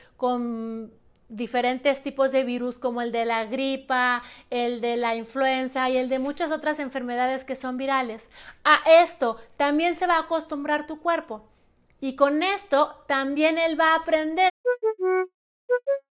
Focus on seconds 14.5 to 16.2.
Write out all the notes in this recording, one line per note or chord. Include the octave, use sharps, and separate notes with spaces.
B4
A4
F#4
B4
C#5